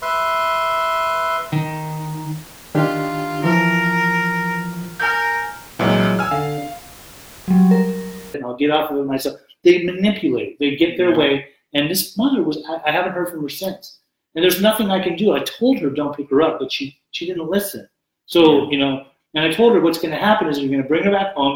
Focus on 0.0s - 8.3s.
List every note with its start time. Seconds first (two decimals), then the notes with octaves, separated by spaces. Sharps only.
0.02 B4 E5 C6
1.52 D#3
2.75 D#3 D4 F4 G4
3.44 E3 F3 F4 A#4
5.00 A#4 G#5 G6
5.79 C2 A#2 E3 F#3 G#3
6.19 G#5 E6 F6
6.31 D3 F5
7.48 F#3 G3
7.71 A#4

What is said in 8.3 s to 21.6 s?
and I'll get off of it myself. They manipulate, they get their Yeah. way. And this mother was, I, I haven't heard from her since. And there's nothing I can do. I told her don't pick her up, but she, she didn't listen. So, you know, and I told her what's going to happen is you're going to bring her back home